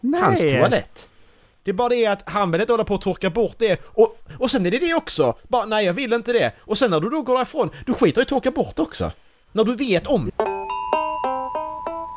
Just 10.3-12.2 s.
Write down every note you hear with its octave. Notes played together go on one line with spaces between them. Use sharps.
A3
G3 A5
B5
D#4 B5
C4
D#4
E4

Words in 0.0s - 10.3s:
Nej. hans toalett. Det är bara det att han vill inte hålla på och torka bort det. Och, och sen är det det också. Bara nej jag vill inte det. Och sen när du då går därifrån, du skiter i att torka bort också. När du vet om det.